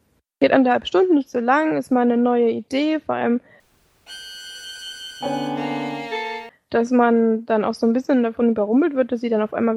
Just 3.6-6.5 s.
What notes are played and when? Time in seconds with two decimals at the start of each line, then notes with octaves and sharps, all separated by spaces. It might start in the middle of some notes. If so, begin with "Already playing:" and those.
4.08 F#6 G6
5.22 D3 B3 C#4 G5 G#5
5.55 A#3
6.12 A4